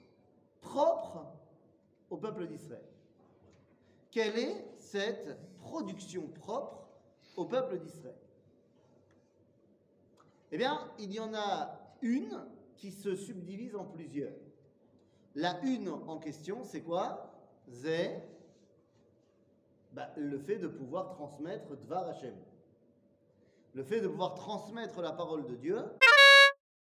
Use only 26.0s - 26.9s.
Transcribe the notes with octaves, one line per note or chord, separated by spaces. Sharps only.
C5
A#4
D5
C#5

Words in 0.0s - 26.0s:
propre au peuple d'Israël. Quelle est cette production propre au peuple d'Israël? Eh bien, il y en a une qui se subdivise en plusieurs. La une en question, c'est quoi? C'est bah, le fait de pouvoir transmettre Dvar Hashem. Le fait de pouvoir transmettre la parole de Dieu,